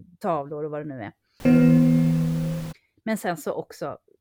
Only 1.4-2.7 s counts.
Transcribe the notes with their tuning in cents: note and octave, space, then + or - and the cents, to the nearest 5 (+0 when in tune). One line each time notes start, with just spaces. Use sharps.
E3 -30 B3 +0 C5 +15